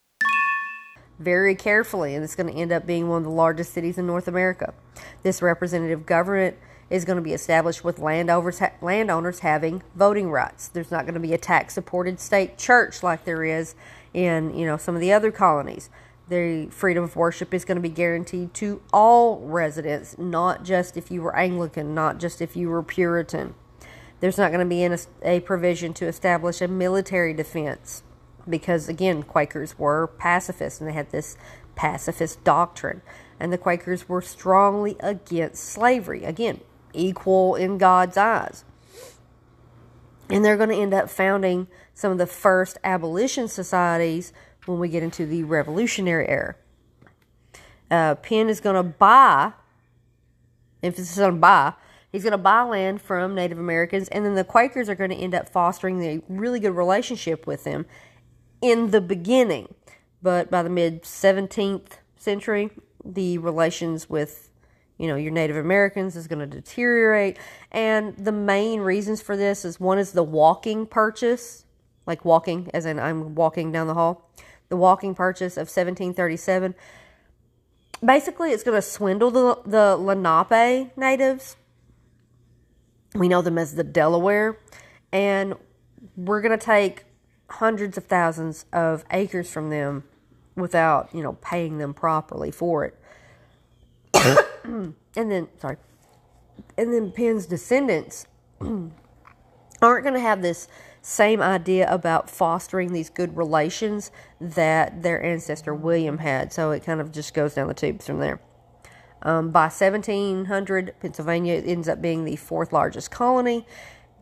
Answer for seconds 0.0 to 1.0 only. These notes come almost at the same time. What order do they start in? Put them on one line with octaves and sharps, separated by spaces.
A6 C#6 D#7 E7